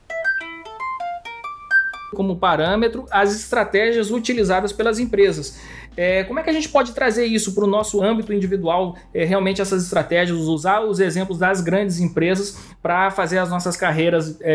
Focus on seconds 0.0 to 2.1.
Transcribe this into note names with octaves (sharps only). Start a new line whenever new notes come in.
E5
G6
E4
A4
C6
F5
A#4
D6
G6
D6